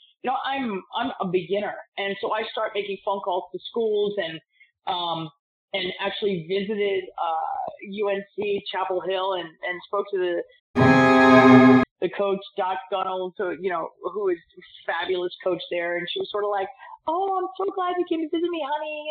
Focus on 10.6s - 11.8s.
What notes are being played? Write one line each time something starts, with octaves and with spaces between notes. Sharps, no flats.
C3 G#4